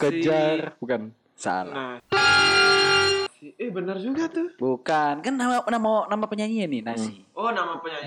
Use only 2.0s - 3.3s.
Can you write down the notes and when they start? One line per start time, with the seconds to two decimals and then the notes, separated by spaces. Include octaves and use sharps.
2.13 G4 G#5 F6